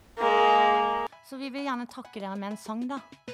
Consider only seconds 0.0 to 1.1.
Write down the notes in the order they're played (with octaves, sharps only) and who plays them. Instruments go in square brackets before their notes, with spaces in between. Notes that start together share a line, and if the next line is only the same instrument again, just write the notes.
[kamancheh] G#3 A#3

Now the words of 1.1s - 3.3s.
Så vi vil gjerne takke dere med en sang, da.